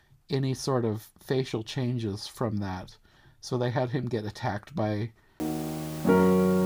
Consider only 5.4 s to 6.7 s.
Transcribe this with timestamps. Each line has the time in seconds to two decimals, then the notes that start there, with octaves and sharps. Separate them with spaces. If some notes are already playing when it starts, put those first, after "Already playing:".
Already playing: D#2 D#3 A#3 D#4 F#4
6.04 F#2 F#3 C#4 A#4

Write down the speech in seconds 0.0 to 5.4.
any sort of facial changes from that. So they had him get attacked by